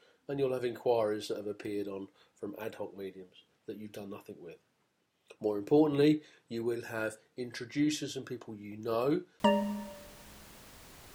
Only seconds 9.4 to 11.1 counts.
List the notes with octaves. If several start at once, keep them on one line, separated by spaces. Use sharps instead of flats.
G#3 D5 A#5